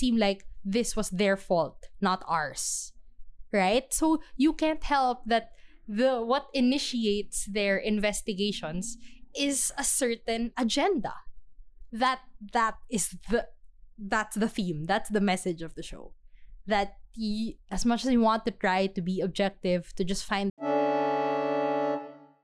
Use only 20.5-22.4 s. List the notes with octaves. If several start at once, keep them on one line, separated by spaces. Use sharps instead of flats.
D3 C#4 D4 E5